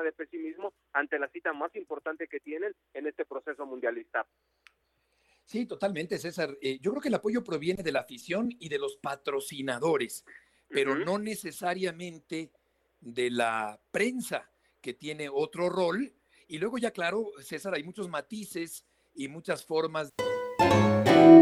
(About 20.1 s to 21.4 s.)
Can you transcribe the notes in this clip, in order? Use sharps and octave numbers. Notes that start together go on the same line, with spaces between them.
B4
F#2 F4 A5
G#2 C#5
E3 B3 D4 F#4 G4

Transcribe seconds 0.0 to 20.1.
de pesimismo ante la cita más importante que tienen en este proceso mundialista. Sí, totalmente, César. Eh, yo creo que el apoyo proviene de la afición y de los patrocinadores, pero no necesariamente de la prensa, que tiene otro rol. Y luego ya, claro, César, hay muchos matices y muchas formas